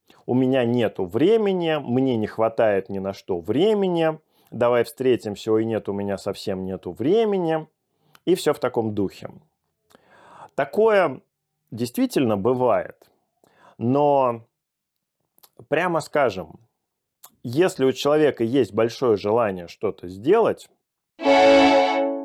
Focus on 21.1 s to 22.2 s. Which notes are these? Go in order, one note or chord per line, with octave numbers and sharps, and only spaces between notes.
C#4 E4 A4 C#5 F#5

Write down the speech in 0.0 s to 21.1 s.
У меня нету времени, мне не хватает ни на что времени, давай встретимся, ой, нет, у меня совсем нету времени. И все в таком духе. Такое действительно бывает. Но, прямо скажем, если у человека есть большое желание что-то сделать,